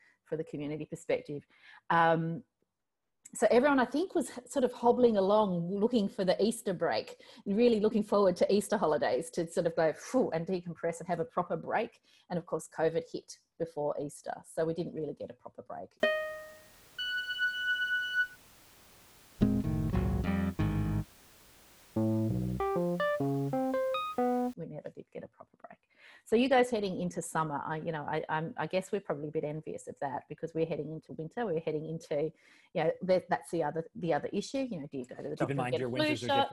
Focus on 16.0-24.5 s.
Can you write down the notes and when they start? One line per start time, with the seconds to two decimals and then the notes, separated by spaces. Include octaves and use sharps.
16.03 D#5
16.98 F#6
19.41 E1 A#2 G#3 C4
19.64 F#1 A2 D#3
19.93 G#1 C#2 A#2 F#3
20.24 F2 G3
20.59 A1 G#2 D#3
21.96 A2
22.30 B1
22.60 G4
22.76 F3
23.00 D5
23.20 C#3
23.53 C4
23.74 C5
23.94 D#6
24.18 B3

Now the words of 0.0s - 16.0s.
for the community perspective. Um, so everyone, I think, was sort of hobbling along, looking for the Easter break, really looking forward to Easter holidays to sort of go Phew, and decompress and have a proper break. And of course, COVID hit before Easter, so we didn't really get a proper break.